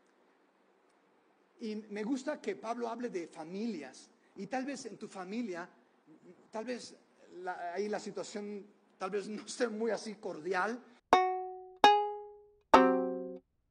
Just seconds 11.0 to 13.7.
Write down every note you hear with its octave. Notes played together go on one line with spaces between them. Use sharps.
F#4
G#4
F#3 C4 G4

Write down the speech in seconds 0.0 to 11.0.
Y me gusta que Pablo hable de familias. Y tal vez en tu familia, tal vez ahí la situación tal vez no esté muy así cordial,